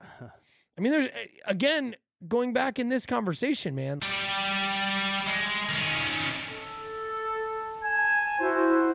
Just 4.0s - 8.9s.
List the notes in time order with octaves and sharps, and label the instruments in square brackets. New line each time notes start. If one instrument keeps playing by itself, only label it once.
[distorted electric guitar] G3 G4
G#3
D#3 C#4
[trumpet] A4
[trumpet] G#5 [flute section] A5 G#6
[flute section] E4 F#4 [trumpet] C5